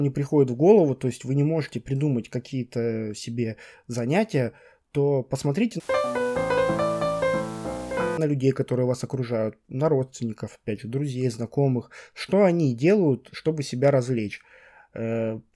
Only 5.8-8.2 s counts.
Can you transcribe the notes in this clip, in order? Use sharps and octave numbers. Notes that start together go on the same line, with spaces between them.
C5
D5
B2
B4
A1 C5
B4
C5
A2 E3
D5
A1 D5
C5
A2 E3
B1 C5
C5
A2 F3 B4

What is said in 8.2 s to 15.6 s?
на людей, которые вас окружают, на родственников, опять же, друзей, знакомых, что они делают, чтобы себя развлечь э,